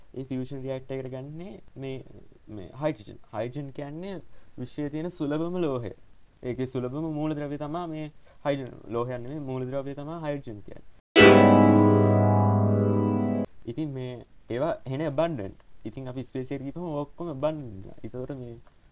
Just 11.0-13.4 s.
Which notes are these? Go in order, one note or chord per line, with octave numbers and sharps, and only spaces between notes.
G#2 C#3 G3 G#3 B3 E4